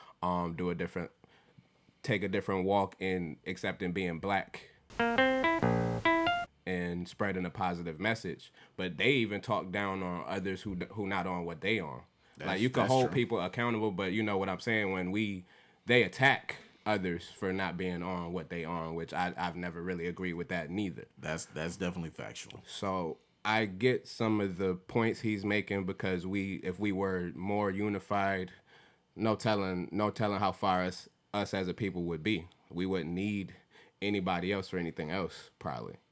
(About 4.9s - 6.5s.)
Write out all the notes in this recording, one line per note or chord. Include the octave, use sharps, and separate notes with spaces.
A#3
C4
E4
A#1
E4
F5